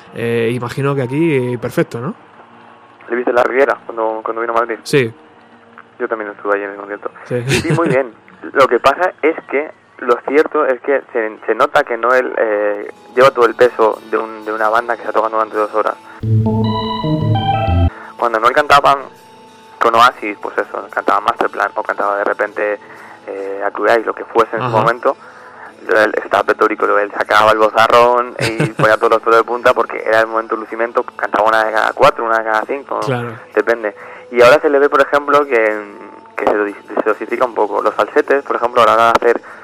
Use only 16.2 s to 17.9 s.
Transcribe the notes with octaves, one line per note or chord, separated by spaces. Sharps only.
A2
A3
B5
B5
D#3
A2
G5
E5
F2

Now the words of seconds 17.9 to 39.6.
Cuando Noel cantaba con Oasis, pues eso, cantaba Masterplan o cantaba de repente eh, lo que fuese en su momento, él estaba pletórico, él sacaba el bozarrón y ponía todos los pelos de punta porque era el momento de lucimiento, cantaba una de cada cuatro, una de cada cinco, Claro. depende. Y ahora se le ve, por ejemplo, que, que se, dosifica- se dosifica un poco. Los falsetes, por ejemplo, ahora van a hacer